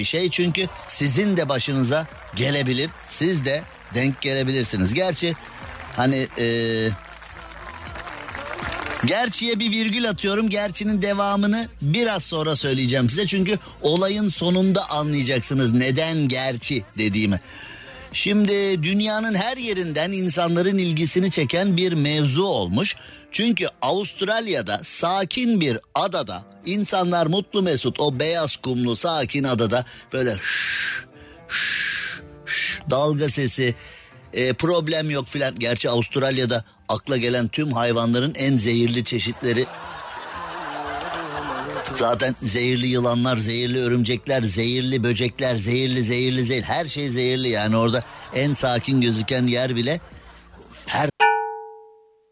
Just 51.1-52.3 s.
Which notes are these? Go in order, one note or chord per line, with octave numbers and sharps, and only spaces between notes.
A4 G#5 A#5 F#6 A6 D7